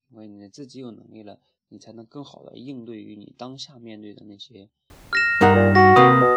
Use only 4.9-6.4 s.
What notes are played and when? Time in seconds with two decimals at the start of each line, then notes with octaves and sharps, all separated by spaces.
5.13 F6 A#6 E7
5.41 G2 D#4 A#4 F#5
5.55 A#2
5.75 F#4 A#6
5.96 C3 A#3 B4 D#6
6.21 B2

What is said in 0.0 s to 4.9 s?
因为你自己有能力了，你才能更好的应对于你当下面对的那些